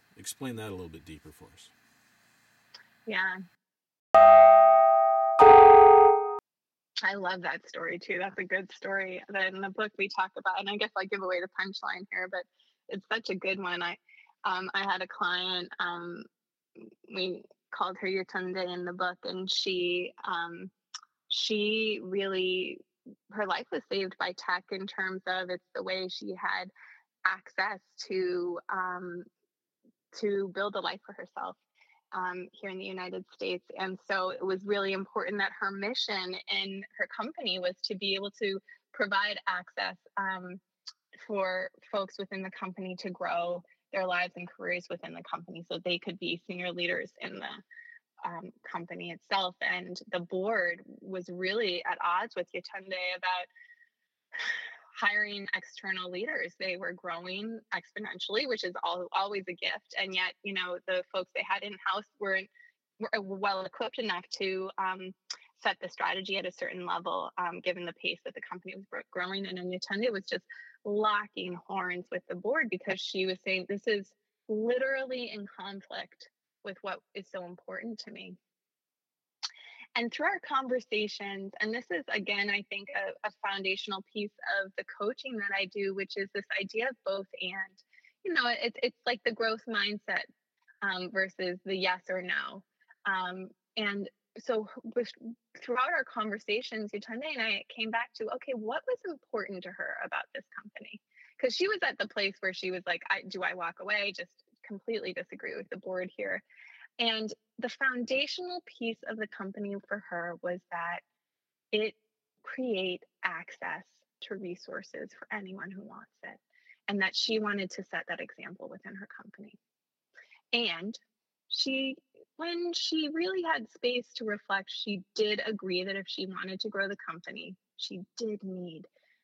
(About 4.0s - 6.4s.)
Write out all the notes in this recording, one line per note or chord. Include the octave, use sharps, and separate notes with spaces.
E5 G5 D#6
G#4 A4 F#5 G5 A#5 D#6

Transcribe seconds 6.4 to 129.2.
I love that story too. That's a good story that in the book we talk about, and I guess I give away the punchline here, but it's such a good one. I um, I had a client, um, we called her Yotunde in the book, and she um, she really her life was saved by tech in terms of it's the way she had access to um, to build a life for herself um, here in the United States. And so it was really important that her mission in her company was to be able to provide access um, for folks within the company to grow their lives and careers within the company so they could be senior leaders in the um, company itself. And the board was really at odds with Yatunde about hiring external leaders. They were growing exponentially, which is all, always a gift. And yet, you know, the folks they had in house weren't were well equipped enough to um, set the strategy at a certain level, um, given the pace that the company was growing. And Yatunde was just locking horns with the board because she was saying this is literally in conflict with what is so important to me. And through our conversations, and this is again, I think, a, a foundational piece of the coaching that I do, which is this idea of both and. You know, it, it's like the growth mindset um, versus the yes or no. Um, and so throughout our conversations, Yatunde and I came back to, okay, what was important to her about this company? Because she was at the place where she was like, I, do I walk away? Just completely disagree with the board here. And the foundational piece of the company for her was that it create access to resources for anyone who wants it. And that she wanted to set that example within her company. And she when she really had space to reflect, she did agree that if she wanted to grow the company, she did need